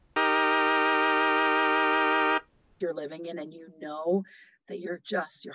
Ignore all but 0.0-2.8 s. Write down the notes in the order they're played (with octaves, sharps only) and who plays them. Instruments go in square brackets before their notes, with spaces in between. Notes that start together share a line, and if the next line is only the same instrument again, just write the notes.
[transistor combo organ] D#4 G4 A#4